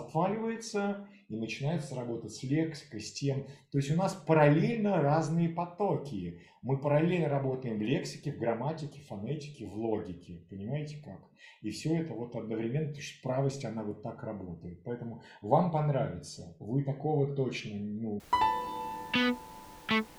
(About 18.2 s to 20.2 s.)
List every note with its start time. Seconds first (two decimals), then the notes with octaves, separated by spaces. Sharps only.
18.33 B5
18.41 A5
19.15 B3
19.91 A3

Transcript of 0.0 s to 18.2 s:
отваливается и начинается работать с лексикой, с тем. То есть у нас параллельно разные потоки. Мы параллельно работаем в лексике, в грамматике, в фонетике, в логике. Понимаете как? И все это вот одновременно, то есть правость, она вот так работает. Поэтому вам понравится. Вы такого точно, ну,